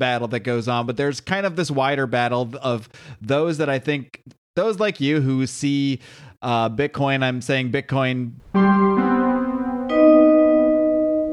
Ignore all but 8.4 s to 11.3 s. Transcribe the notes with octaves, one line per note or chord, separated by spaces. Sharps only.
G3 G4 C6
B3 C4
D#4 B4 D#5